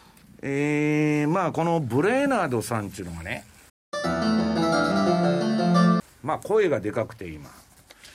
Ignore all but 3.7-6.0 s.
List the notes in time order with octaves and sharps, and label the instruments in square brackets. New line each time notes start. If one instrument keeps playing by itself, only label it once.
[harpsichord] D5
E2 E5
A3
E2
E3
E5
D3 F5
E5
G2
E5
F3
D3
A3
F3
A3 D5